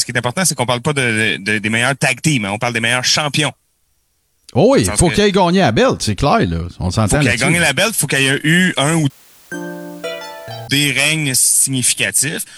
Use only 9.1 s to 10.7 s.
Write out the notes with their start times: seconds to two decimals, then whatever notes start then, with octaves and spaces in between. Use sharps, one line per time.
9.52 F3 D4 G6
10.04 B4 D5 E5 F6
10.21 A5 A6
10.48 A#2 G5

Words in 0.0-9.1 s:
qui est important c'est qu'on parle pas de, des meilleurs tag teams, hein, on parle des meilleurs champions. Oh oui, il faut qu'il ait gagné à belt, c'est clair, là. On s'entend faut qu'il ait gagné la belt, faut qu'il y ait eu un ou